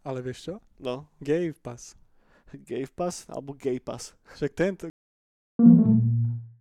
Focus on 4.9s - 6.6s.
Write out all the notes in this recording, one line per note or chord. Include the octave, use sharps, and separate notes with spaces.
A#3
F3
G3
A3
A#2